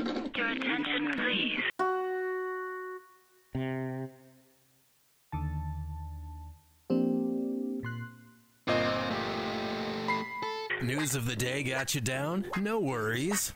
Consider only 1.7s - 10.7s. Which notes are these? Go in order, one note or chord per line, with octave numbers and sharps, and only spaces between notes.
F#4
C3
D#2 D3 A5
F3 A#3 C4 D4 G4
A#2 C6 F#6
G1 A#2 C4 D#5
A3 G4
B5 C7
A4